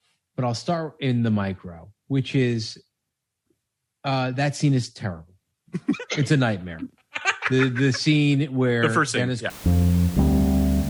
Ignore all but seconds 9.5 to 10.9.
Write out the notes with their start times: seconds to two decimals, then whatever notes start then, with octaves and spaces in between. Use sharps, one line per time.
9.66 F2
10.16 D2 G3 B3 C4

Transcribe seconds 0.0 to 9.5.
But I'll start in the micro, which is uh, that scene is terrible. it's a nightmare. The the scene where The first scene, Dennis yeah.